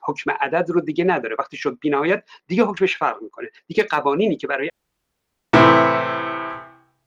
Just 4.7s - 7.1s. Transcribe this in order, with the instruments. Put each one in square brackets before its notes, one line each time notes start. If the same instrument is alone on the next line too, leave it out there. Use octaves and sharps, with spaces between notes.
[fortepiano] A2 C3 E3 E4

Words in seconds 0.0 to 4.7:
حکم عدد رو دیگه نداره. وقتی شد بینهایت دیگه حکمش فرق می‌کنه. دیگه قوانینی که برای